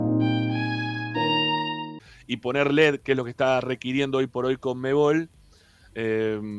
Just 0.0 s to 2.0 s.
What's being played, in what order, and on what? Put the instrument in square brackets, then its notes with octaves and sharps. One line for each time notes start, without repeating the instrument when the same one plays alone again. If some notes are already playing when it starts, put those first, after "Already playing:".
Already playing: [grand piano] A#2 G3 C4 D#4
[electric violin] G5
G#5
[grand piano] D#3 A#3 F4 A#4 C#5 [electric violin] A#5